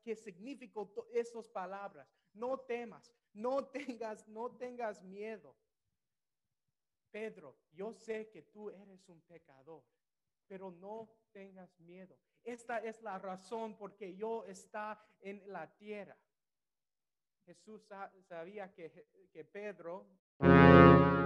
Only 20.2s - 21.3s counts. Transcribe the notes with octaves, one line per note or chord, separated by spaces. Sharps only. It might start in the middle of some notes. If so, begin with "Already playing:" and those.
F2 C#3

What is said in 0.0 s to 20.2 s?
qué significó esas palabras. No temas, no tengas, no tengas miedo. Pedro, yo sé que tú eres un pecador, pero no tengas miedo. Esta es la razón por que yo está en la tierra. Jesús sa- sabía que, que Pedro